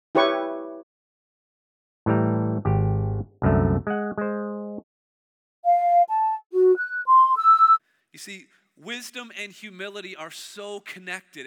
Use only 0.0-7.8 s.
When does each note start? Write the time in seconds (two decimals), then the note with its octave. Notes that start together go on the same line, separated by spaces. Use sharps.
0.15 E4 G4 B4 C#5 C#6
2.06 A2 E3 G3 A#5
2.65 G#1 G4
3.42 C2 F#2 D3 A3
3.87 G#3 F#5
4.18 G#3 C5
5.64 F5
6.09 A5
6.53 F#4
6.77 F#6
7.06 C6
7.35 E6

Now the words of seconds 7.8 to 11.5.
You see, wisdom and humility are so connected.